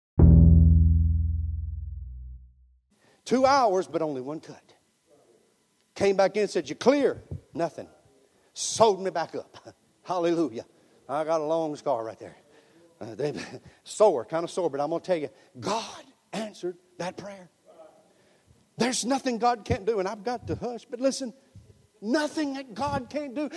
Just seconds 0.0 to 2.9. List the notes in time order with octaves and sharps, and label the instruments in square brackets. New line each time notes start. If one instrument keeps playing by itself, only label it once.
[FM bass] B1 [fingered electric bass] E2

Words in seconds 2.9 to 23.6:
Two hours, but only one cut. Came back in, said, You clear? Nothing. Sewed me back up. Hallelujah. I got a long scar right there. Uh, they, sore, kind of sore, but I'm going to tell you, God answered that prayer. There's nothing God can't do, and I've got to hush. But listen, Nothing that God can't do.